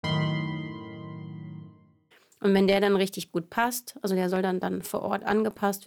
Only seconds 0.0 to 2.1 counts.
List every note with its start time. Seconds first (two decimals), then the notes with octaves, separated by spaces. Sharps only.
0.03 F#2 A2 D#3 B5 C6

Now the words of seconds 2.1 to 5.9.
Und wenn der dann richtig gut passt, also der soll dann, dann vor Ort angepasst